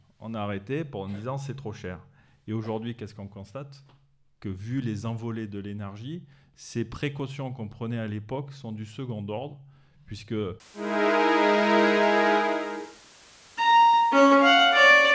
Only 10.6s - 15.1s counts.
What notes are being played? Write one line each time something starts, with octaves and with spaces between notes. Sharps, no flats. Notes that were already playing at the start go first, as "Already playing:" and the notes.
G#3 D#4 E4 G#4 A#4
A#5
C#4 C#5
F5 F#5
C#5 D5